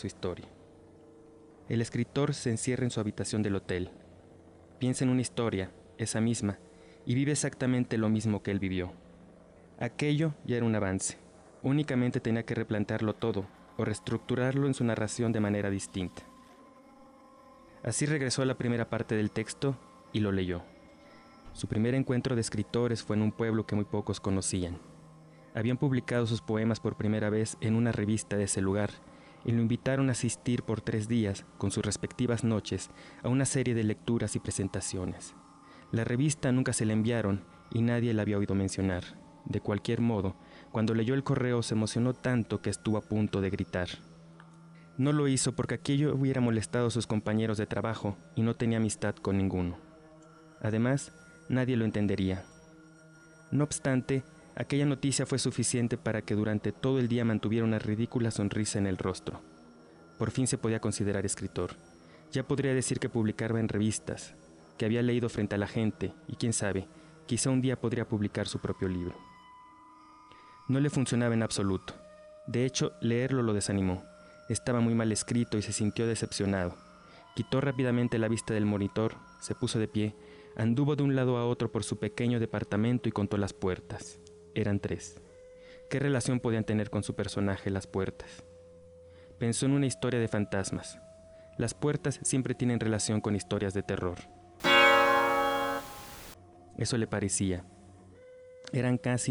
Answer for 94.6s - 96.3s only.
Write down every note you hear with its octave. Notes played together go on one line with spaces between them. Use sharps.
A#2 C#4